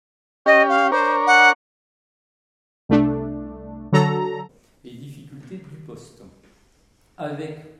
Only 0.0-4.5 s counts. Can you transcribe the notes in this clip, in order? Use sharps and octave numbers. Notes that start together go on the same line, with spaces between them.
C#4 G4 D#5
F5
D4 A#4 C5 C#5
F#5
C2 A3 D4
D3 F#3 A4 A#5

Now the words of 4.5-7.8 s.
et difficulté du poste. Avec